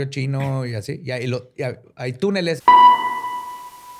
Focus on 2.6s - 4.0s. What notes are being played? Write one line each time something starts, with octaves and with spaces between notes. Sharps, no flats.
B5